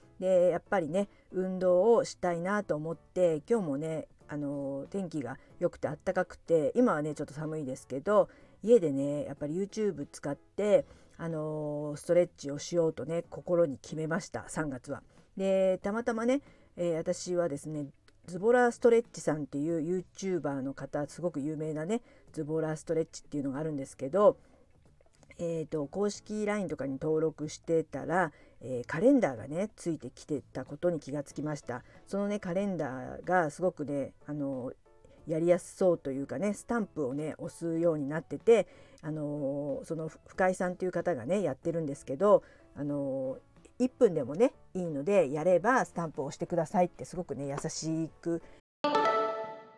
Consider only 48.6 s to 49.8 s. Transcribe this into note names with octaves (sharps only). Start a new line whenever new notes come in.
D4
A4
E5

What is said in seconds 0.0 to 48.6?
でやっぱりね運動をしたいなと思って今日もねあの天気が良くてあったかくて今はねちょっと寒いですけど 家でねやっぱり YouTube 使って あのストレッチをしようとね心に決めました3月は。でたまたまね、えー、私はですね ズボラストレッチさんっていう YouTuber の方すごく有名なねズボラストレッチっていうのがあるんですけど えーと、公式 LINE とかに登録してたら、えー、カレンダーがねついてきてたことに気がつきました。そのねカレンダーがすごくねあのやりやすそうというかねスタンプをね押すようになっててあのその深井さんという方がねやってるんですけどあの 1分でもねいいのでやればスタンプを押してくださいってすごくね優しく